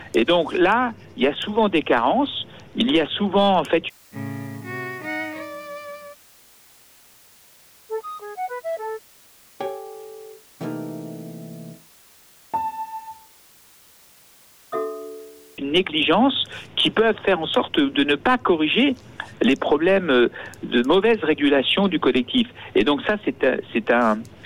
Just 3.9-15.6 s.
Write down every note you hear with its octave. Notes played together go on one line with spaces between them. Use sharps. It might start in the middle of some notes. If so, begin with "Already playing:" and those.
A2 C#3
C3 F#4
D#4 F#5
D5
A4
D#6
G#4
F#5
B4
E5
A4
G4 A4 C#5 G5 G#5
C3 E3 A3 A#3 D#4 A#4
A5
D4 F#4 A4 E5 D#6